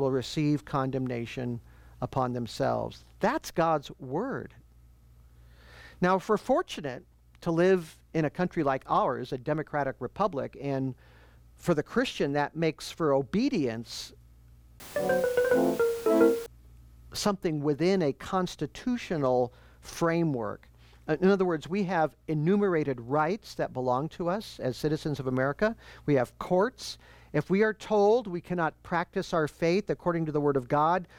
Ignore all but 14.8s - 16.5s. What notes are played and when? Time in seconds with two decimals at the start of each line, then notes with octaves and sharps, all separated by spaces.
14.95 D3 F#3 B3 D5
15.09 C5
15.24 B4
15.37 B4
15.45 C5
15.51 E3 A3 C4 F4 B4
15.79 A#4
16.06 A3 C4 E4 A4
16.21 A#4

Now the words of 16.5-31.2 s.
something within a constitutional framework. In other words, we have enumerated rights that belong to us as citizens of America. We have courts, If we are told we cannot practice our faith according to the Word of God,